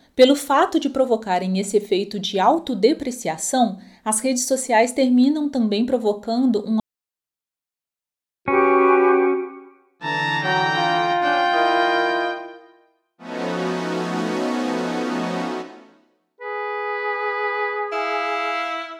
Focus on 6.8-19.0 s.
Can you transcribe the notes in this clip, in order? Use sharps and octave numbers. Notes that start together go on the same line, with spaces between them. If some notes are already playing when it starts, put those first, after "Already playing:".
C#4 F#4 G4 B4 C#6
D3 E3 A5 A#5
F#3 G5 A#5
F4
C#4 D4 G5
E4 A#4 D#5
F3 A3 B3 C#4 D#4 F#4
G#4 B4
E4 F5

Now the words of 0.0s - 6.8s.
pelo fato de provocarem esse efeito de autodepreciação, as redes sociais terminam também provocando um